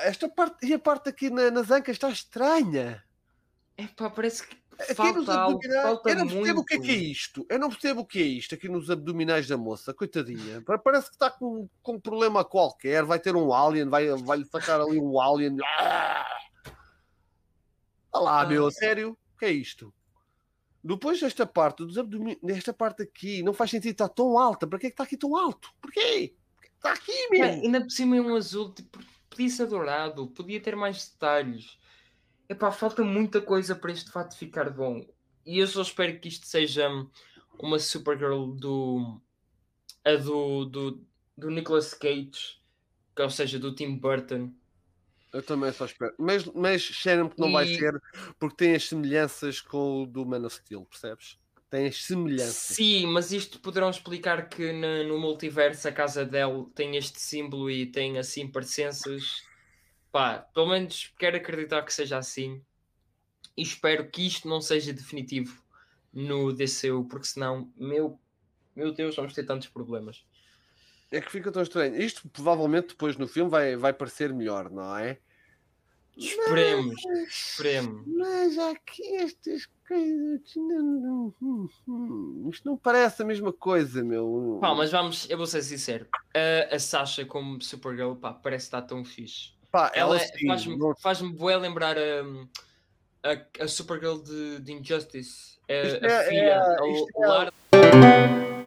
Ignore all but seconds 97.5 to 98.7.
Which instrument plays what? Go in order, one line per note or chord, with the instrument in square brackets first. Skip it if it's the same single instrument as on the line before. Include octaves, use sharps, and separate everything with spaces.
[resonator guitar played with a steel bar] G3
E3
C3
B3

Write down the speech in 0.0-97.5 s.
esta parte e a parte aqui na- nas ancas está estranha. Epá, parece que Aqui nos falta algo. abdominais, Falta eu não percebo muito. o que é que é isto. Eu não percebo o que é isto aqui nos abdominais da moça, coitadinha. Pa- Parece que está com, com um problema qualquer. Vai ter um alien, vai, vai lhe sacar ali um alien. Ah! Olha lá, Ah. meu, sério? O que é isto? Depois esta parte dos abdominais, esta parte aqui, não faz sentido, está tão alta. Para que é que está aqui tão alto? Porquê? Está aqui Pá, mesmo. ainda por cima é um azul, tipo, podia ser dourado, podia ter mais detalhes. Epá, falta muita coisa para este fato ficar bom. E eu só espero que isto seja uma Supergirl do. a do, do, do Nicolas Cage, que, ou seja, do Tim Burton. Eu também só espero. Mas, mas cheira-me que não vai E- ser, porque tem as semelhanças com o do Man of Steel, percebes? Tem as semelhanças. Sim, mas isto poderão explicar que na- no multiverso a casa dela tem este símbolo e tem assim parecenças. Pá, pelo menos quero acreditar que seja assim. E espero que isto não seja definitivo no DCU, porque senão, meu, meu Deus, vamos ter tantos problemas. É que fica tão estranho. Isto provavelmente depois no filme vai, vai parecer melhor, não é? Esperemos, esperemos. Mas há aqui estas coisas não, não- hum, hum, Isto não parece a mesma coisa, meu. Pá, mas vamos, eu vou ser sincero. A, a Sasha como Supergirl, pá, parece estar tão fixe. Pá, Ela ela é- faz-me faz bué lembrar um, a, a Supergirl de, de Injustice. A, Isto a é- filha, é- a é- Lara